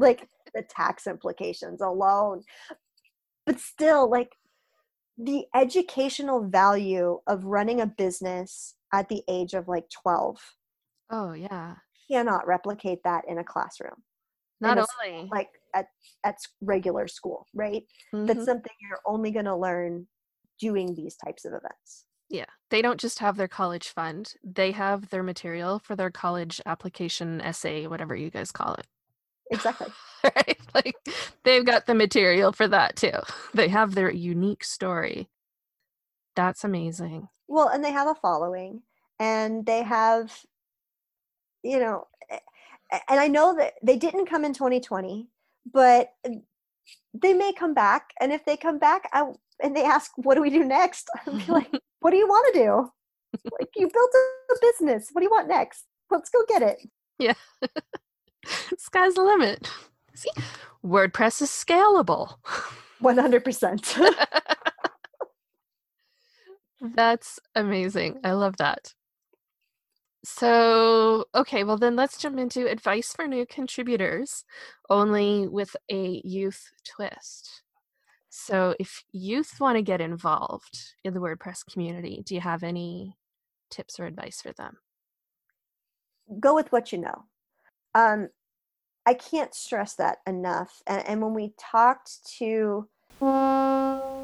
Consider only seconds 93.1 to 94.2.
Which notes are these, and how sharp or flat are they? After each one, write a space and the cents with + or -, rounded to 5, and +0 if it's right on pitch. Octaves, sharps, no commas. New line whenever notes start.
C4 +45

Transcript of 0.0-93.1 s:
Like the tax implications alone. But still, like the educational value of running a business at the age of like 12. Oh, yeah. Cannot replicate that in a classroom. Not a, only like at, at regular school, right? Mm-hmm. That's something you're only going to learn doing these types of events. Yeah. They don't just have their college fund, they have their material for their college application essay, whatever you guys call it. Exactly. right? Like they've got the material for that too. They have their unique story. That's amazing. Well, and they have a following and they have, you know, eh, eh, and I know that they didn't come in 2020, but eh, they may come back. And if they come back I, and they ask, what do we do next? I'll be like, what do you want to do? like, you built a business. What do you want next? Let's go get it. Yeah. Sky's the limit. See, WordPress is scalable. 100%. That's amazing. I love that. So, okay, well, then let's jump into advice for new contributors, only with a youth twist. So, if youth want to get involved in the WordPress community, do you have any tips or advice for them? Go with what you know. Um, I can't stress that enough. And, and when we talked to